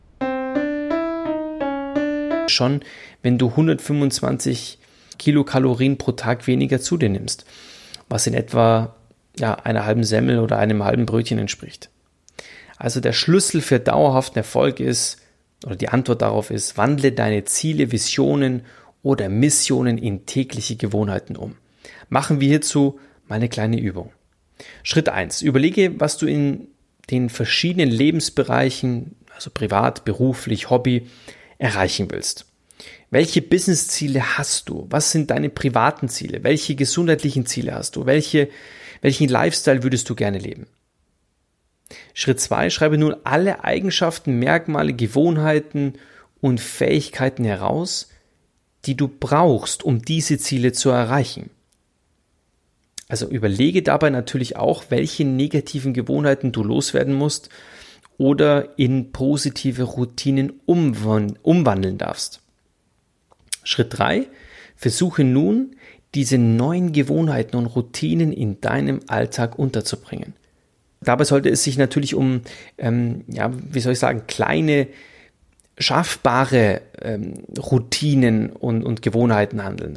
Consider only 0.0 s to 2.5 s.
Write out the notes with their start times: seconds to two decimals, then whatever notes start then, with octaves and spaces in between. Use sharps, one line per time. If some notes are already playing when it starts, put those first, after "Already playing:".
0.21 C4
0.55 D4
0.90 E4
1.25 D#4
1.61 C#4
1.96 D4
2.31 E4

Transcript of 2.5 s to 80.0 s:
schon, wenn du 125 Kilokalorien pro Tag weniger zu dir nimmst, was in etwa ja, einer halben Semmel oder einem halben Brötchen entspricht. Also der Schlüssel für dauerhaften Erfolg ist, oder die Antwort darauf ist, wandle deine Ziele, Visionen oder Missionen in tägliche Gewohnheiten um machen wir hierzu mal eine kleine Übung. Schritt eins: Überlege, was du in den verschiedenen Lebensbereichen, also privat, beruflich, Hobby, erreichen willst. Welche Businessziele hast du? Was sind deine privaten Ziele? Welche gesundheitlichen Ziele hast du? Welche, welchen Lifestyle würdest du gerne leben? Schritt zwei: Schreibe nun alle Eigenschaften, Merkmale, Gewohnheiten und Fähigkeiten heraus, die du brauchst, um diese Ziele zu erreichen. Also überlege dabei natürlich auch, welche negativen Gewohnheiten du loswerden musst oder in positive Routinen umwandeln darfst. Schritt drei: Versuche nun, diese neuen Gewohnheiten und Routinen in deinem Alltag unterzubringen. Dabei sollte es sich natürlich um, ähm, ja, wie soll ich sagen, kleine schaffbare ähm, Routinen und, und Gewohnheiten handeln.